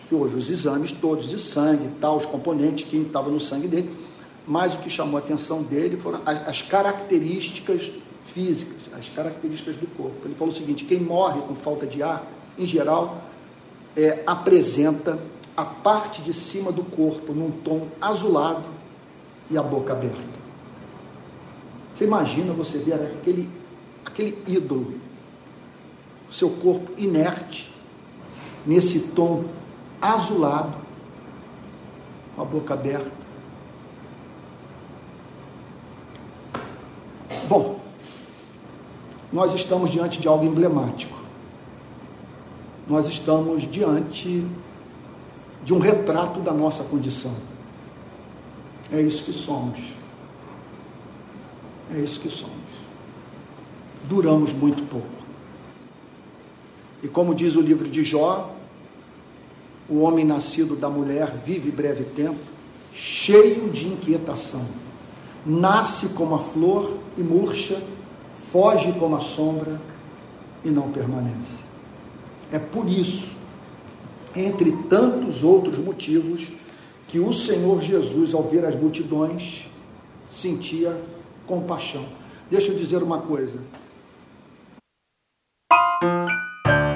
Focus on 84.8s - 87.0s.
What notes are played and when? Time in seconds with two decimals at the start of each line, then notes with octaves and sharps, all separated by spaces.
85.71 F5 B5 C6 D#6 D#7
86.01 F3
86.27 F#6 D7
86.65 D2 D4 G6